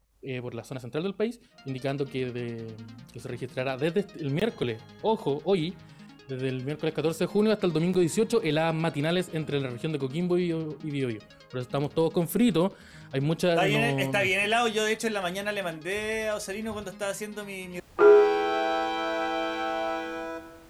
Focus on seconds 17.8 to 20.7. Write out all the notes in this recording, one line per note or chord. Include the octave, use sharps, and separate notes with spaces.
A3 E4 F4 G#4 B4 E5 G5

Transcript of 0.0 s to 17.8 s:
eh, por la zona central del país, indicando que, de- que se registrará desde el miércoles, ojo, hoy, desde el miércoles 14 de junio hasta el domingo 18, heladas matinales entre la región de Coquimbo y, y Biobío. Por eso estamos todos con frito. Hay mucha. Está bien, no- está bien helado. Yo, de hecho, en la mañana le mandé a Osorino cuando estaba haciendo mi, mi